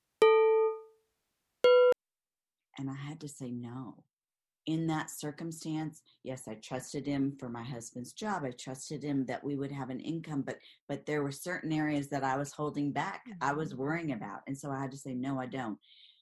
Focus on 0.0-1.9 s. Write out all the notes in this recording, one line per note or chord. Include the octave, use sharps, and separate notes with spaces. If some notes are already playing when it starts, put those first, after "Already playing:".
A4
B4